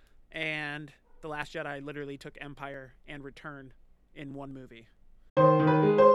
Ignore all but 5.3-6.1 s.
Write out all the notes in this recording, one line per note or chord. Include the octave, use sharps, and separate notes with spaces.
D#3 C5
D#3
B4
G#3
C5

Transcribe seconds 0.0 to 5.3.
and The Last Jedi literally took Empire and Return in one movie.